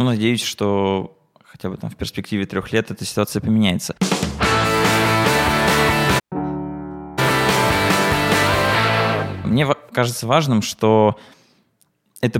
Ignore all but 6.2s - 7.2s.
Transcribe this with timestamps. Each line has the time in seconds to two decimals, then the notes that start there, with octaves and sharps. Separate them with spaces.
6.32 D2 D3 F#3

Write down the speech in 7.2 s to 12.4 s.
Мне кажется важным, что эта